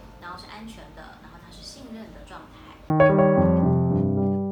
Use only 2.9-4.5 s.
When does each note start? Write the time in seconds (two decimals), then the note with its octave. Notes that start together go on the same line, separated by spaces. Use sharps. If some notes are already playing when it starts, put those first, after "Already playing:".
Already playing: D#3
3.00 C#5
3.09 G3
3.18 C#5
3.37 F2
3.63 C3
3.90 G2
4.17 G3